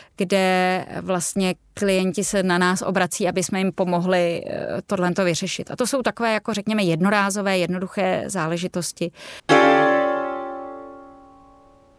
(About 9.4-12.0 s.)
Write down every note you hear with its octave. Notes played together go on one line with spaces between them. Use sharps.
C#4 F4 G4 A4 D5